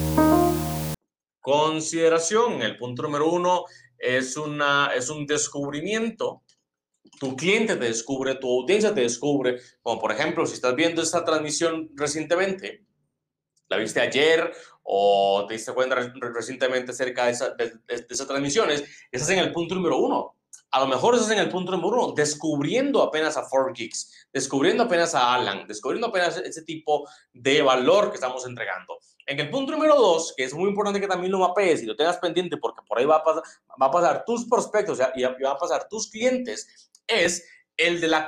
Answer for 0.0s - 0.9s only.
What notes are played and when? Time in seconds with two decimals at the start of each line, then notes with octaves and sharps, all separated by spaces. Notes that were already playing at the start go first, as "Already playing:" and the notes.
Already playing: D#2 D#3
0.18 D#4
0.32 F4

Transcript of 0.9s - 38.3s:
Consideración. El punto número uno es, una, es un descubrimiento. Tu cliente te descubre, tu audiencia te descubre. Como por ejemplo, si estás viendo esta transmisión recientemente, la viste ayer o te diste cuenta recientemente acerca de, esa, de, de esas transmisiones, estás en el punto número uno a lo mejor estás en el punto número uno, descubriendo apenas a 4Geeks, descubriendo apenas a Alan, descubriendo apenas ese tipo de valor que estamos entregando. En el punto número dos, que es muy importante que también lo mapees y lo tengas pendiente porque por ahí va a pasar, va a pasar tus prospectos y van a pasar tus clientes, es el de la